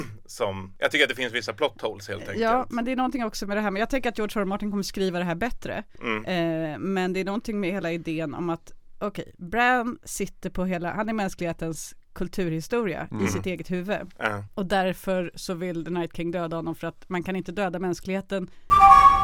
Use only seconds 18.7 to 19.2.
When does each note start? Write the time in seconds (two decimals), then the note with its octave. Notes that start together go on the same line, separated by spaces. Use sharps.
18.71 D6
18.80 G5
18.89 C#6